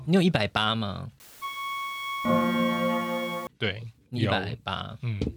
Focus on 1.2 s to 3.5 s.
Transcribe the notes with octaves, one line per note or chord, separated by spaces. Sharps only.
C#6
F3 A#3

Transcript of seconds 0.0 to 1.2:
你有一百八吗？